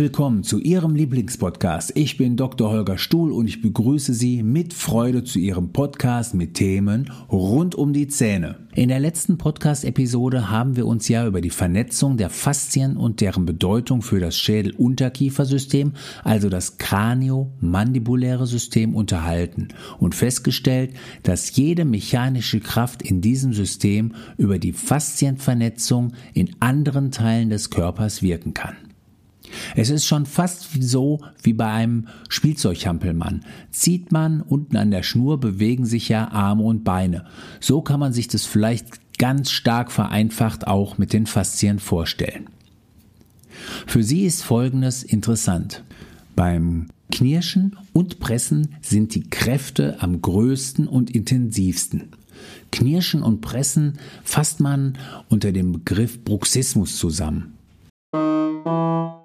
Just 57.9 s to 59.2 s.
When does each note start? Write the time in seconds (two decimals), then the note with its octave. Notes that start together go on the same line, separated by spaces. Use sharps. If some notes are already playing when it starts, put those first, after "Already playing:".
58.13 D#3
58.66 E3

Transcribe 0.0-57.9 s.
willkommen zu Ihrem Lieblingspodcast. Ich bin Dr. Holger Stuhl und ich begrüße Sie mit Freude zu Ihrem Podcast mit Themen rund um die Zähne. In der letzten Podcast-Episode haben wir uns ja über die Vernetzung der Faszien und deren Bedeutung für das Schädel-Unterkiefersystem, also das Kranio-mandibuläre System unterhalten und festgestellt, dass jede mechanische Kraft in diesem System über die Faszienvernetzung in anderen Teilen des Körpers wirken kann. Es ist schon fast so wie bei einem Spielzeughampelmann. Zieht man unten an der Schnur, bewegen sich ja Arme und Beine. So kann man sich das vielleicht ganz stark vereinfacht auch mit den Faszien vorstellen. Für sie ist Folgendes interessant. Beim Knirschen und Pressen sind die Kräfte am größten und intensivsten. Knirschen und Pressen fasst man unter dem Begriff Bruxismus zusammen.